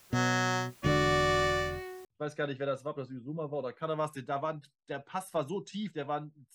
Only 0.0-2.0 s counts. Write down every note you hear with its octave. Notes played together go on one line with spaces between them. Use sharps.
B2 F#3
E1 D3 F#4 D5